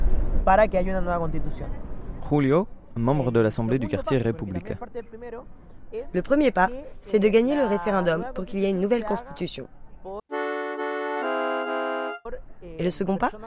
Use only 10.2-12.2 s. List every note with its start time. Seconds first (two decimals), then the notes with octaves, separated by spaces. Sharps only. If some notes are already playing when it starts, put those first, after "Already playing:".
10.31 D4 F#4 A4
10.77 D4 F#4 A4
11.16 F#5
11.21 C4 E4 G#4 F5
11.65 C4 E4 G#4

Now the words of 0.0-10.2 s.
Julio, membre de l'Assemblée du quartier républicain. Le premier pas, c'est de gagner le référendum pour qu'il y ait une nouvelle constitution.